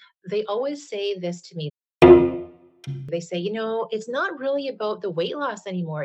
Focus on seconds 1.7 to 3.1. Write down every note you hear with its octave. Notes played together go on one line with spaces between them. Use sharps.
F2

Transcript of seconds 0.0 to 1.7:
they always say this to me.